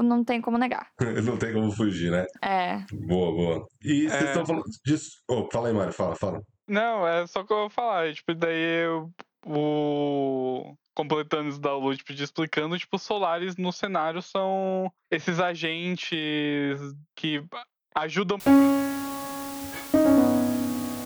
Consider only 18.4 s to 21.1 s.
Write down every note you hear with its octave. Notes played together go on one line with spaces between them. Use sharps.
C#4
D#4
C#4
B3